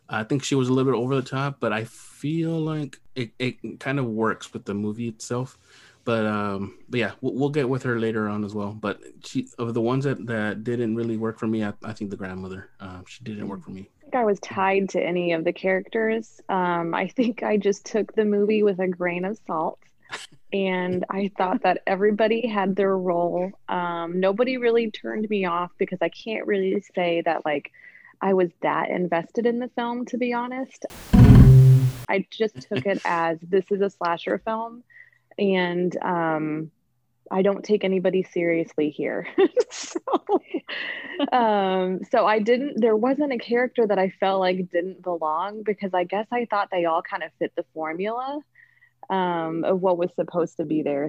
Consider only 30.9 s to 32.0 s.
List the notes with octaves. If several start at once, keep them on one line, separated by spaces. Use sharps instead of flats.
B3
C3
C#3
C4
C3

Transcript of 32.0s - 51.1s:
I just took it as this is a slasher film. And um, I don't take anybody seriously here. so, um, so I didn't, there wasn't a character that I felt like didn't belong because I guess I thought they all kind of fit the formula um, of what was supposed to be there.